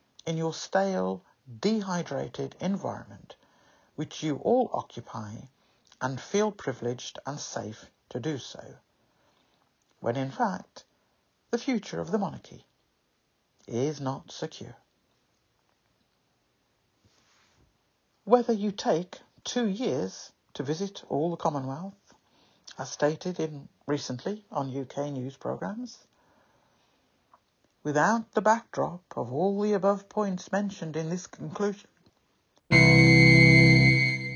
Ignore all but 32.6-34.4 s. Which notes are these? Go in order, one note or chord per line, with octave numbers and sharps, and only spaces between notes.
C2 E3 C7 C#7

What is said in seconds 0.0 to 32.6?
in your stale, dehydrated environment which you all occupy and feel privileged and safe to do so, when in fact the future of the monarchy is not secure. Whether you take two years to visit all the Commonwealth, as stated in recently on UK news programmes, without the backdrop of all the above points mentioned in this conclusion,